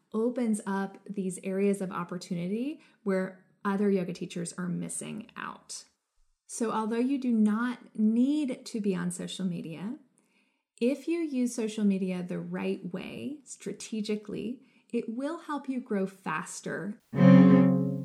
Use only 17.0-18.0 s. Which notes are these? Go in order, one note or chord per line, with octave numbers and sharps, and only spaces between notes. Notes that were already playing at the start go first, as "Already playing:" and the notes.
C#3 F#3 C4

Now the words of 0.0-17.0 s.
opens up these areas of opportunity where other yoga teachers are missing out. So, although you do not need to be on social media, if you use social media the right way, strategically, it will help you grow faster